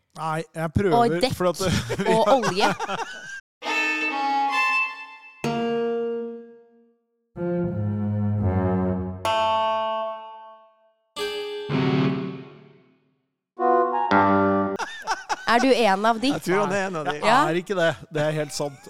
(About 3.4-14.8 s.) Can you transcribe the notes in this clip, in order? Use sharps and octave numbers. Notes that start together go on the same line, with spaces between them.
D#4 A4
C#4
A5 C6
A#3
F3
G#2
F#2
A3
D4 G#4 G5
D2 C3 F#3
B3 F4 F#4
G#5 A#5
G2 G4 D5